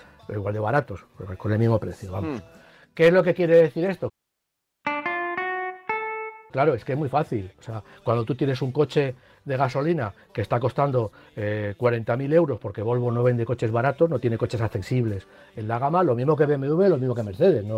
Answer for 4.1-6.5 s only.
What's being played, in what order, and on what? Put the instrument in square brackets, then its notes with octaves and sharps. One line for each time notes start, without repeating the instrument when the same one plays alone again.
[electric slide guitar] D4
F4
F#4
A4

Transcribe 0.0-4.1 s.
igual de baratos, con el mismo precio, vamos. Hmm. ¿Qué es lo que quiere decir esto?